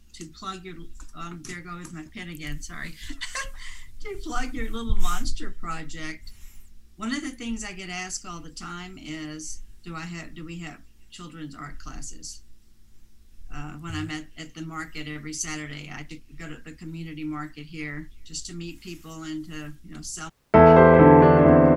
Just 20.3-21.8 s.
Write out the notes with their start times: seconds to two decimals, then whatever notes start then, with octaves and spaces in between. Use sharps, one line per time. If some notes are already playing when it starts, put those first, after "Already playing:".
20.54 E2 E4 A4
20.76 G4 C5
20.94 C5
20.99 D3 E4 A4
21.22 D4 G4
21.38 D4
21.44 E2 C4 E4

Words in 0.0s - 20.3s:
to plug your, um, there goes my pen again, sorry, to plug your little monster project, one of the things I get asked all the time is, do I have, do we have children's art classes? Uh, when I'm at, at the market every Saturday, I go to the community market here just to meet people and to, you know, sell